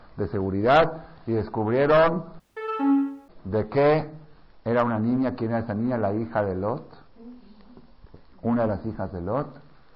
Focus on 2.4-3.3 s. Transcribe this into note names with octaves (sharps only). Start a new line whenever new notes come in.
A4
A4
C#4